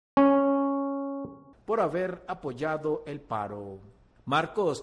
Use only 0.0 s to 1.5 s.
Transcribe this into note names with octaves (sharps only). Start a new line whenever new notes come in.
C#4